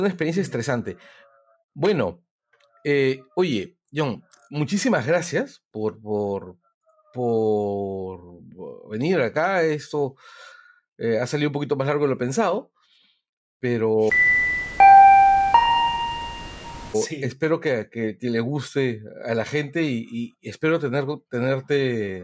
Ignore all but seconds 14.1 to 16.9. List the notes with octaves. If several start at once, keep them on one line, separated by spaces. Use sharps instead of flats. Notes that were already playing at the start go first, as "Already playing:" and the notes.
B6
G5
A#5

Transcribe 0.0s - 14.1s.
una experiencia estresante. Bueno, eh, oye, John, muchísimas gracias por, por, por venir acá. Esto eh, ha salido un poquito más largo de lo pensado, pero